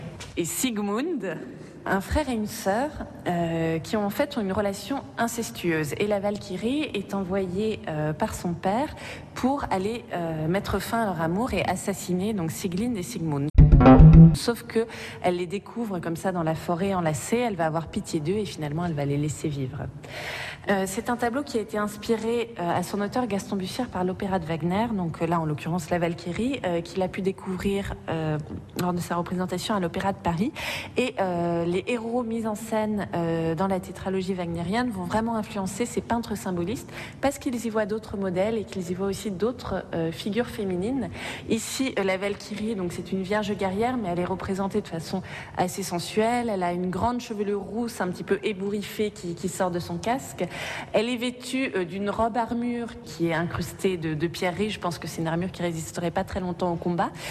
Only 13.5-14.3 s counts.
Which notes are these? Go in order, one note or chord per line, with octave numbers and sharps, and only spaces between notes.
D3
C#3
B2
C3
D#3
E3